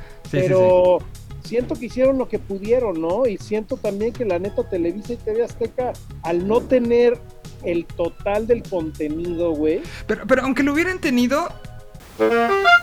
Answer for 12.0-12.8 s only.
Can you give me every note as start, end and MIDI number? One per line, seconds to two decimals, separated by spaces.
12.19 12.26 45
12.30 12.47 58
12.49 12.64 67
12.65 12.75 77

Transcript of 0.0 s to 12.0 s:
sí, Pero siento que hicieron lo que pudieron, ¿no? Y siento también que la neta Televisa y TV Azteca, al no tener el total del contenido, güey. Pero, pero aunque lo hubieran tenido.